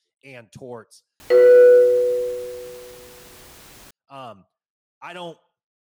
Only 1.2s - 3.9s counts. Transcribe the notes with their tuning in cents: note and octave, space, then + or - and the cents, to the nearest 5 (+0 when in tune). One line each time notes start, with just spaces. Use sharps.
F#4 +0 B4 +0